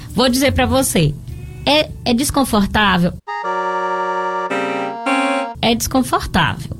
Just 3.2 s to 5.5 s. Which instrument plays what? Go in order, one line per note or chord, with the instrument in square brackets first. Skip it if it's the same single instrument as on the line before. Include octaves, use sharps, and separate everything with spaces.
[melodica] G#4 A#5
F#3 A#4 D5
[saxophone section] C#3 G3 C4 [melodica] A#3
[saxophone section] C4 C#4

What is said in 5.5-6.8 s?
É desconfortável.